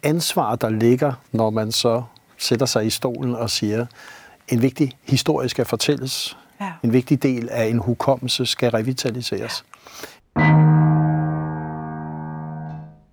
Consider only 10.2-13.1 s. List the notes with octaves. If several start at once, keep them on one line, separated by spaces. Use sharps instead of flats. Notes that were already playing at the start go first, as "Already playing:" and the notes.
D#2 G#2 D#4 B6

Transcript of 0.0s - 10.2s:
ansvar, der ligger, når man så sætter sig i stolen og siger, en vigtig historie skal fortælles, ja. en vigtig del af en hukommelse skal revitaliseres. Ja.